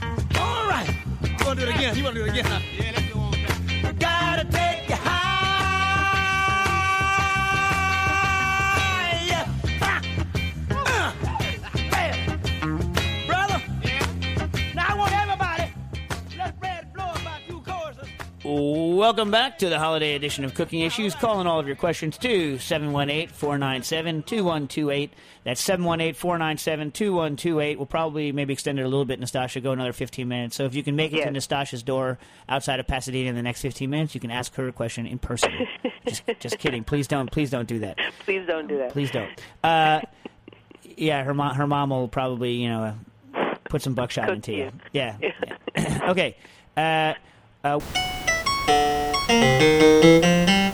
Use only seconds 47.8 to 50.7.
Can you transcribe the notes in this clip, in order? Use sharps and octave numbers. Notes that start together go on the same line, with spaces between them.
F#5
E5
C#6
D3
C#6
A#3
C3
D#3
D#3
E3
F3
G3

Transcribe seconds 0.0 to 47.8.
All right. You wanna do it again? You wanna do it again? Welcome back to the holiday edition of Cooking Issues. Calling all of your questions to 718-497-2128. That's 718-497-2128. We'll probably maybe extend it a little bit, Nastassia, go another 15 minutes. So if you can make it to Yes. Nastassia's door outside of Pasadena in the next 15 minutes, you can ask her a question in person. just, just kidding. Please don't, please don't do that. Please don't do that. Please don't. Uh, yeah, her mom, her mom will probably, you know, uh, put some buckshot Cook into you. you. Yeah. yeah. okay. Uh, uh,